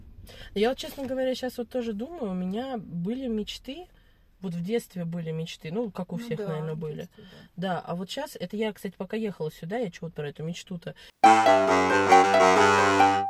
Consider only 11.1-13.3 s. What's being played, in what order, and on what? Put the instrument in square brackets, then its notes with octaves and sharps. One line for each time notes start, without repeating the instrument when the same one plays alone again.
[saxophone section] A2 [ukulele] G5
[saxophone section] G2 [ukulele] E5
[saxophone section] F#2 [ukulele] G#4
[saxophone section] G2 [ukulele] C5
[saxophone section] F#2 [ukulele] G5
[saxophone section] G2
[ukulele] E5
[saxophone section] F#2
[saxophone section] G2 [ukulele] G#4
[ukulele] C5
G5